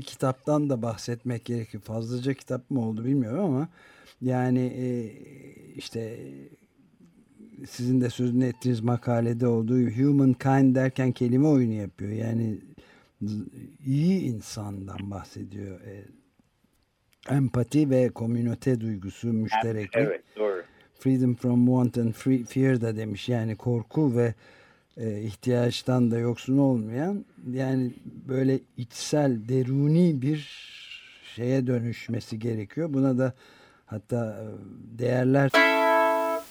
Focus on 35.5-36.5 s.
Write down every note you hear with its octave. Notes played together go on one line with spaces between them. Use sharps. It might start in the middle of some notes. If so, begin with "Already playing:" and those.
C#4 E4 A4 E5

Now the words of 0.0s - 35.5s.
bir kitaptan da bahsetmek gerekiyor. Fazlaca kitap mı oldu bilmiyorum ama yani e, işte sizin de sözünü ettiğiniz makalede olduğu humankind derken kelime oyunu yapıyor. Yani iyi insandan bahsediyor. E, empati ve komünite duygusu, müştereklik. Evet, doğru. Freedom from want and free, fear da demiş. Yani korku ve e, ihtiyaçtan da yoksun olmayan yani böyle içsel, deruni bir şeye dönüşmesi gerekiyor. Buna da Hatta e, Değerler